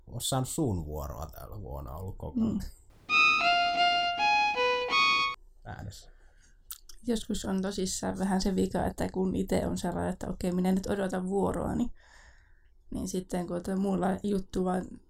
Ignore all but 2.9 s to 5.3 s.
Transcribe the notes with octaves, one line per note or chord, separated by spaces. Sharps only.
D#6 E6
F5
F5
G#5
B4
C#6 D#6